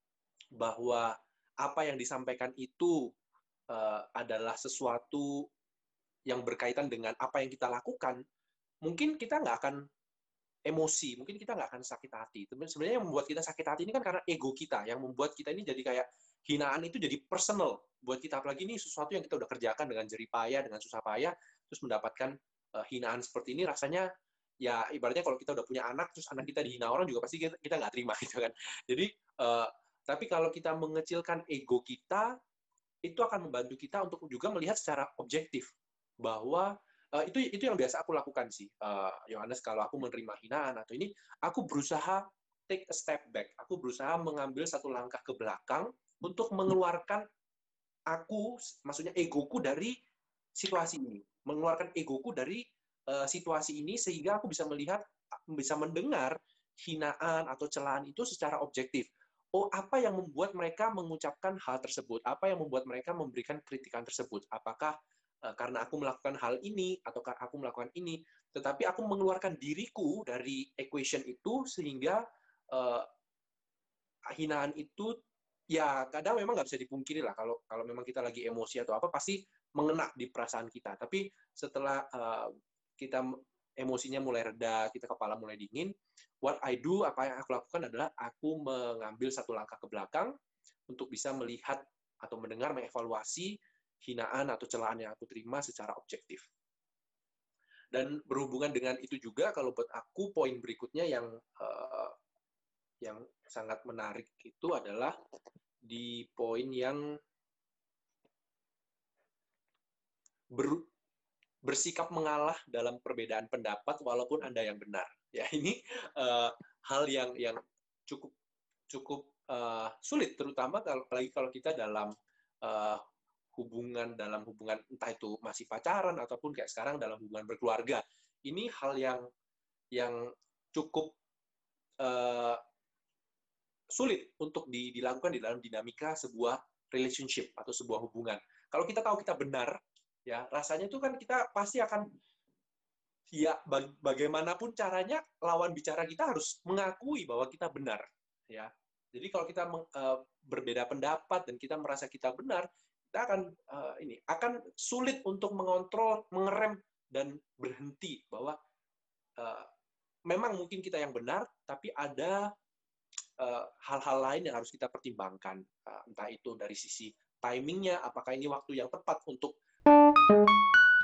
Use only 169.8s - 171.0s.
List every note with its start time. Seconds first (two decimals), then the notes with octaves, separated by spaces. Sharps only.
169.86 D4
170.16 D#6
170.30 G#3
170.48 C#6
170.74 F#6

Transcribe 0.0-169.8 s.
bahwa apa yang disampaikan itu uh, adalah sesuatu yang berkaitan dengan apa yang kita lakukan, mungkin kita nggak akan emosi, mungkin kita nggak akan sakit hati. Sebenarnya yang membuat kita sakit hati ini kan karena ego kita, yang membuat kita ini jadi kayak hinaan itu jadi personal buat kita. Apalagi ini sesuatu yang kita udah kerjakan dengan jerih payah, dengan susah payah, terus mendapatkan uh, hinaan seperti ini rasanya ya ibaratnya kalau kita udah punya anak, terus anak kita dihina orang juga pasti kita nggak terima gitu kan. Jadi uh, tapi kalau kita mengecilkan ego kita, itu akan membantu kita untuk juga melihat secara objektif bahwa uh, itu itu yang biasa aku lakukan sih, uh, Yohanes. kalau aku menerima hinaan atau ini, aku berusaha take a step back. Aku berusaha mengambil satu langkah ke belakang untuk mengeluarkan aku, maksudnya egoku dari situasi ini, mengeluarkan egoku dari uh, situasi ini sehingga aku bisa melihat, bisa mendengar hinaan atau celaan itu secara objektif oh apa yang membuat mereka mengucapkan hal tersebut? Apa yang membuat mereka memberikan kritikan tersebut? Apakah uh, karena aku melakukan hal ini atau aku melakukan ini? Tetapi aku mengeluarkan diriku dari equation itu sehingga uh, hinaan itu ya kadang memang nggak bisa dipungkiri lah kalau kalau memang kita lagi emosi atau apa pasti mengena di perasaan kita. Tapi setelah uh, kita emosinya mulai reda, kita kepala mulai dingin, what I do, apa yang aku lakukan adalah aku mengambil satu langkah ke belakang untuk bisa melihat atau mendengar, mengevaluasi hinaan atau celaan yang aku terima secara objektif. Dan berhubungan dengan itu juga, kalau buat aku poin berikutnya yang uh, yang sangat menarik itu adalah di poin yang ber, bersikap mengalah dalam perbedaan pendapat walaupun Anda yang benar. Ya, ini uh, hal yang yang cukup cukup uh, sulit terutama kalau apalagi kalau kita dalam uh, hubungan dalam hubungan entah itu masih pacaran ataupun kayak sekarang dalam hubungan berkeluarga. Ini hal yang yang cukup uh, sulit untuk dilakukan di dalam dinamika sebuah relationship atau sebuah hubungan. Kalau kita tahu kita benar, ya rasanya itu kan kita pasti akan ya bagaimanapun caranya lawan bicara kita harus mengakui bahwa kita benar ya jadi kalau kita uh, berbeda pendapat dan kita merasa kita benar kita akan uh, ini akan sulit untuk mengontrol mengerem dan berhenti bahwa uh, memang mungkin kita yang benar tapi ada hal-hal uh, lain yang harus kita pertimbangkan. Uh, entah itu dari sisi timingnya apakah ini waktu yang tepat untuk